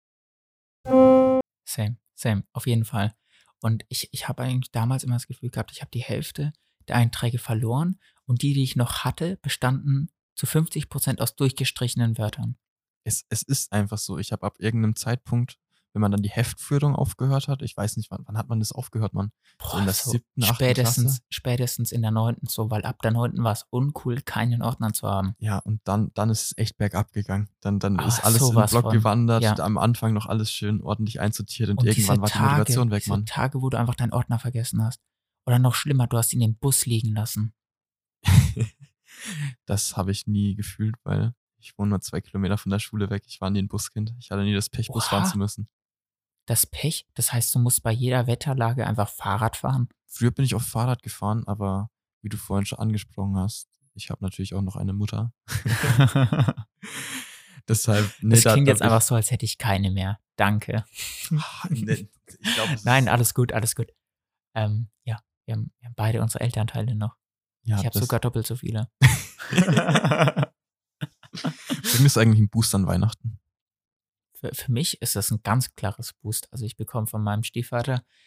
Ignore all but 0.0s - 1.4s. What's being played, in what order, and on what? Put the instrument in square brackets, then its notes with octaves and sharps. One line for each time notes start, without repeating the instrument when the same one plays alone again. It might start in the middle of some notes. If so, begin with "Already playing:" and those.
[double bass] C4